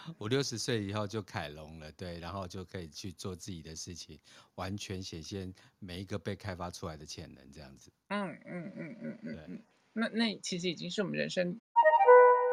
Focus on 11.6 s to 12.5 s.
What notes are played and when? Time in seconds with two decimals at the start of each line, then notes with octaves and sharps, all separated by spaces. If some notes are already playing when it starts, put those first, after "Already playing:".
11.76 A#5
11.83 D#5
11.91 A#5
11.99 G5
12.06 B4